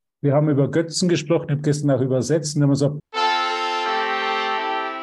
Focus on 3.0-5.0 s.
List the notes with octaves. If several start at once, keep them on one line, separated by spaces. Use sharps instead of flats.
C4 F4 A4
A4
A3 C4 G4
A4
C4 E4 G4